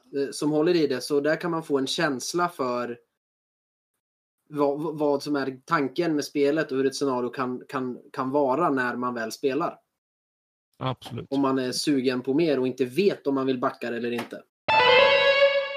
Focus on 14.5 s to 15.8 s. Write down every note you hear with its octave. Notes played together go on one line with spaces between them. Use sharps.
A5
B4
C5
C#5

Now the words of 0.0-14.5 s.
eh, som håller i det, så där kan man få en känsla för vad, vad som är tanken med spelet och hur ett scenario kan, kan, kan vara när man väl spelar. Absolut. Om man är sugen på mer och inte vet om man vill backa eller inte.